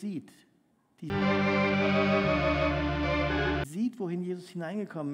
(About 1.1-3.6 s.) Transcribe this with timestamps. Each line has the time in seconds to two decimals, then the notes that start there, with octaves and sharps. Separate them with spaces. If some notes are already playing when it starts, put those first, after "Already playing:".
Already playing: G2 D3 G3
1.22 C5 D5
1.41 C5 D5
1.73 D5
1.82 C#5 D#5
2.22 D2 D3 F3
3.03 C5 D5
3.30 F#4 G#4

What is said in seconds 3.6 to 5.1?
sieht, wohin Jesus hineingekommen